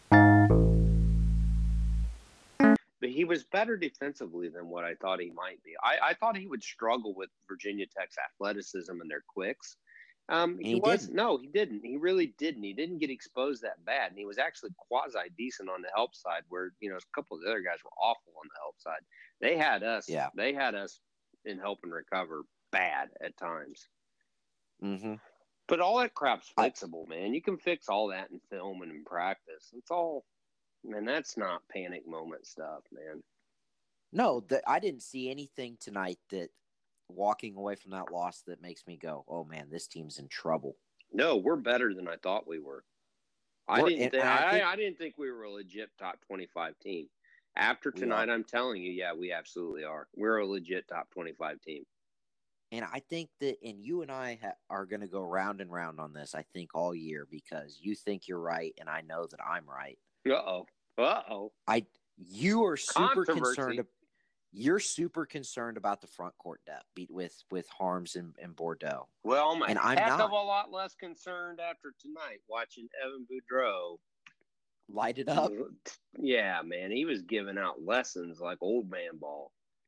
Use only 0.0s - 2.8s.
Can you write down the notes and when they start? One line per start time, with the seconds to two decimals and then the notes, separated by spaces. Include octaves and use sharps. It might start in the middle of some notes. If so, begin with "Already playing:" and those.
0.12 G#2 D#4 F5 A6
0.50 A1
2.60 A3 C#4